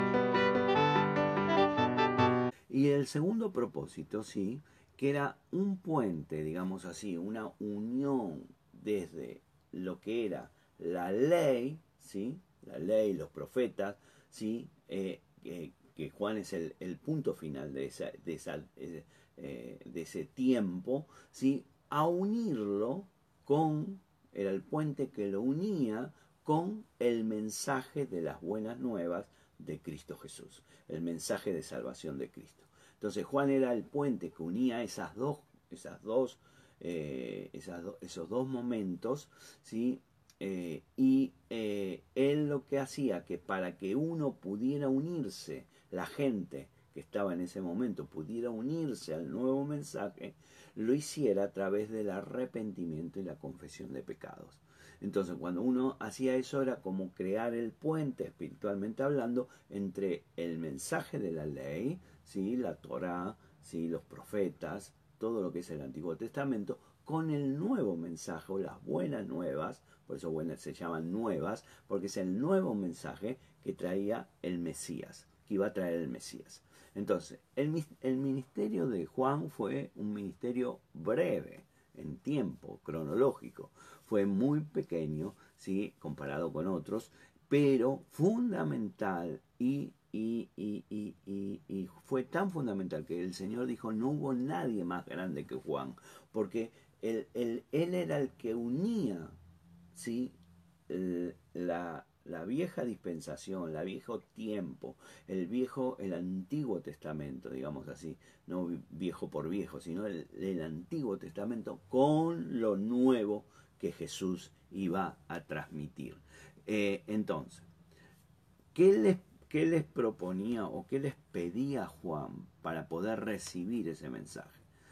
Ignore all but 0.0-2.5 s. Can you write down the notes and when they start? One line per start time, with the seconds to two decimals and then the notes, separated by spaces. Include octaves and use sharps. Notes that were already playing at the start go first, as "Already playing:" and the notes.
Already playing: B2 G3
0.14 B3
0.34 G3 B4
0.55 B3
0.68 G4
0.75 D3 A4
0.95 G3
1.16 D4
1.37 G3
1.49 E4
1.57 D4 G4
1.77 B2 A4
1.98 G4 A4
2.18 B2 A4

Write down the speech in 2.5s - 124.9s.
Y el segundo propósito, sí, que era un puente, digamos así, una unión desde lo que era la ley, ¿sí? la ley, los profetas, ¿sí? Eh, que Juan es el, punto final de, eh, de ese tiempo, ¿sí? a unirlo con, era el puente que lo unía con el mensaje de las buenas nuevas de Cristo Jesús, el mensaje de salvación de Cristo. Entonces Juan era el puente que unía esas dos, esas dos, eh, esos dos momentos, ¿sí? Eh, y eh, él lo que hacía que para que uno pudiera unirse, la gente que estaba en ese momento pudiera unirse al nuevo mensaje, lo hiciera a través del arrepentimiento y la confesión de pecados. Entonces, cuando uno hacía eso era como crear el puente, espiritualmente hablando, entre el mensaje de la ley, ¿sí? la Torah, ¿sí? los profetas, todo lo que es el Antiguo Testamento, con el nuevo mensaje o las buenas nuevas, por eso buenas se llaman nuevas, porque es el nuevo mensaje que traía el Mesías, que iba a traer el Mesías. Entonces, el, el ministerio de Juan fue un ministerio breve en tiempo cronológico, fue muy pequeño, ¿sí? comparado con otros, pero fundamental y y, y, y, fue tan fundamental que el Señor dijo, no hubo nadie más grande que Juan, porque él, él, era el que unía ¿sí? la, la, vieja dispensación, el viejo tiempo, el viejo, el Antiguo Testamento, digamos así, no viejo por viejo, sino el, el Antiguo Testamento con lo nuevo que Jesús iba a transmitir. Eh, entonces, ¿qué les, ¿qué les proponía o qué les pedía Juan para poder recibir ese mensaje?